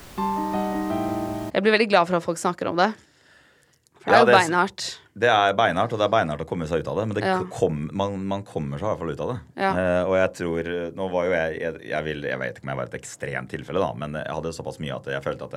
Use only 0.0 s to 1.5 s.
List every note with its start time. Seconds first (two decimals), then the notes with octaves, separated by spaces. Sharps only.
0.17 G3 A5 C6
0.36 D#4
0.53 G3 D#5 F#5
0.72 D#4
0.90 A2 E5 G5
1.08 A2
1.27 A2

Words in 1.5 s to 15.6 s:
jeg blir veldig glad for at folk snakker om det. Det er jo det er beinhardt. Det er beinhardt, og det er beinhardt å komme seg ut av det. Men det Ja. kom, man, man kommer seg i hvert fall ut av det. Ja. Uh, og jeg tror Nå var jo jeg jeg, jeg, vil, jeg vet ikke om jeg var et ekstremt tilfelle, da, men jeg hadde såpass mye at jeg følte at